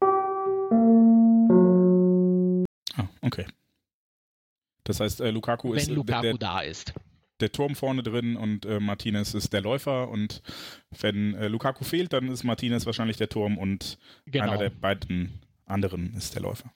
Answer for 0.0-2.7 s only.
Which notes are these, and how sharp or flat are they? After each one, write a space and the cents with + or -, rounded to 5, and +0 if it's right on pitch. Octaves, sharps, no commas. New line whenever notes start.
G4 -25
A#3 -40
F#3 -30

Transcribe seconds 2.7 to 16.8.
Ah, okay. Das heißt, äh, Lukaku Wenn ist Lukaku der, da ist. Der Turm vorne drin und äh, Martinez ist der Läufer und wenn äh, Lukaku fehlt, dann ist Martinez wahrscheinlich der Turm und genau. einer der beiden anderen ist der Läufer.